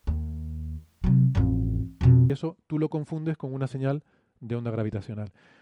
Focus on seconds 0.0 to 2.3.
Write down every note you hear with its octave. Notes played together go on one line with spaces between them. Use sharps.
D#2
C3 F#3
A1 F2
F2 B2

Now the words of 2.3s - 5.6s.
eso tú lo confundes con una señal de onda gravitacional.